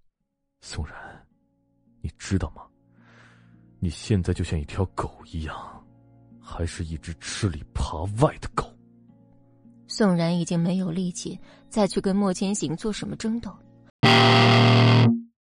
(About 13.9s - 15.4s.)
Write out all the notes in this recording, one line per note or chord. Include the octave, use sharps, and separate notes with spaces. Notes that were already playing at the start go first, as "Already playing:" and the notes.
A#2 G4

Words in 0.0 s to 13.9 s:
宋冉，你知道吗？你现在就像一条狗一样，还是一只吃里扒外的狗。宋然已经没有力气再去跟莫千行做什么争斗，